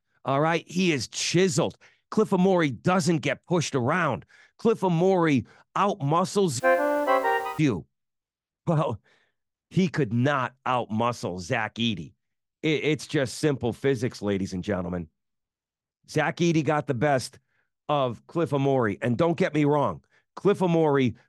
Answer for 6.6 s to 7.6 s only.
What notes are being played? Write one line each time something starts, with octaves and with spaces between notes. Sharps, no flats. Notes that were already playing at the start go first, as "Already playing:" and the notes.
C4 F4 C5 G5
D4
C#4 G4 C5 E5 B5
G4 A#4 A#5
B5 D#6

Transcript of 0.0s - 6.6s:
All right. He is chiseled. Cliff Omoruyi doesn't get pushed around. Cliff Omoruyi outmuscles